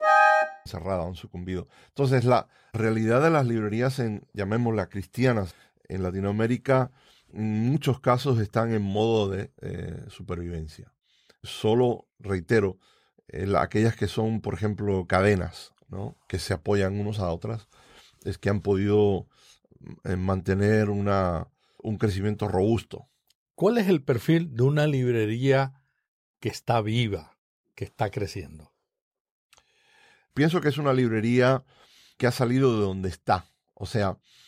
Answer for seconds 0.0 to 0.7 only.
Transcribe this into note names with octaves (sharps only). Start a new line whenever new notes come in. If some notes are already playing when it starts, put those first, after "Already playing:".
D#5 G5 G#5